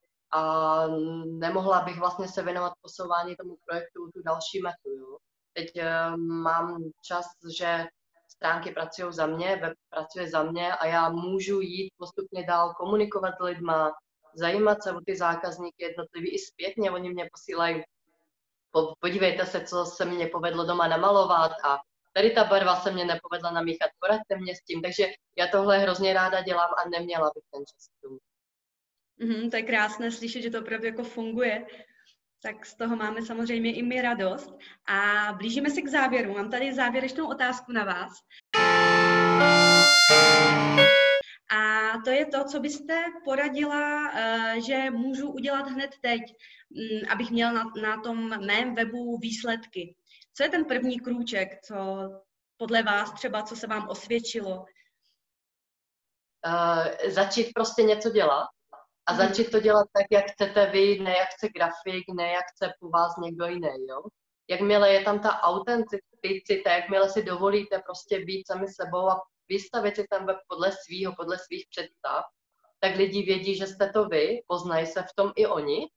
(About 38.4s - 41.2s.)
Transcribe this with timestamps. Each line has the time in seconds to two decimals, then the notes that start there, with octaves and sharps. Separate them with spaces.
38.55 F3 G#4 A4 A5
39.40 D4 F5
40.10 D3 D#3 G#3
40.78 B4 C#5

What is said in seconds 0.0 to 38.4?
a nemohla bych vlastně se věnovat posouvání tomu projektu tu další metu. Jo. Teď um, mám čas, že stránky pracují za mě, web pracuje za mě a já můžu jít postupně dál komunikovat s lidma, zajímat se o ty zákazníky jednotlivý i zpětně, oni mě posílají, podívejte se, co se mě povedlo doma namalovat a tady ta barva se mě nepovedla namíchat, poraďte mě s tím, takže já tohle hrozně ráda dělám a neměla bych ten čas k tomu. Mm, to je krásné slyšet, že to opravdu jako funguje tak z toho máme samozřejmě i my radost. A blížíme se k závěru. Mám tady závěrečnou otázku na vás.